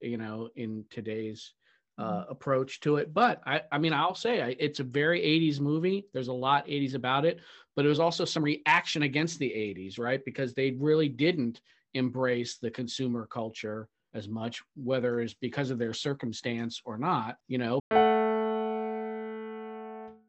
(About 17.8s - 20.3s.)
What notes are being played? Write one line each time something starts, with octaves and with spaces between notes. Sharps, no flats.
A3 F#5